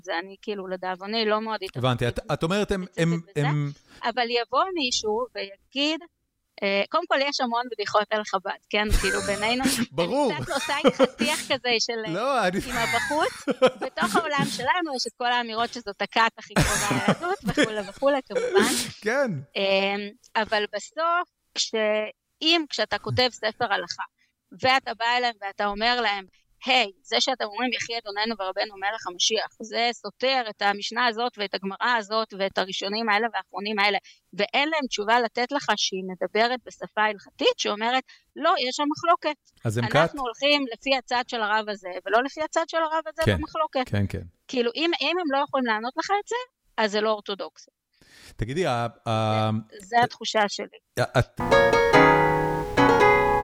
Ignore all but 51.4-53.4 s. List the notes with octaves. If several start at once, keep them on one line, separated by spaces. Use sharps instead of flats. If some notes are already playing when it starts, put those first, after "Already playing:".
Already playing: A#2 F3 B3
A#4 C#5
A#4 C#5
D#3 F#3 C#4 G#4 B4
B2 F#3 C#4 B4
A#4
G#4 B4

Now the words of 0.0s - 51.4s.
את זה, אני כאילו לדאבוני לא מאוד התאבדתי. הבנתי, את אומרת הם... הם... אבל יבוא מישהו ויגיד, קודם כל יש המון בדיחות על חב"ד, כן? כאילו בינינו, ברור. אני קצת עושה עם חתיך כזה של לא, אני... עם הבחוץ, בתוך העולם שלנו יש את כל האמירות שזאת הכת הכי קרובה ליהדות וכולי וכולי כמובן. כן. אמ, אבל בסוף, שאם כשאתה כותב ספר הלכה, ואתה בא אליהם ואתה אומר להם, היי, זה שאתם אומרים יחי אדוננו ורבנו מלך המשיח, זה סותר את המשנה הזאת ואת הגמרא הזאת ואת הראשונים האלה והאחרונים האלה, ואין להם תשובה לתת לך שהיא מדברת בשפה הלכתית שאומרת, לא, יש שם מחלוקת. אז הם קאט? אנחנו cut? הולכים לפי הצד של הרב הזה, ולא לפי הצד של הרב הזה כן, במחלוקת. כן, כן. כאילו, אם, אם הם לא יכולים לענות לך את זה, אז זה לא אורתודוקסי. תגידי, זה התחושה שלי. את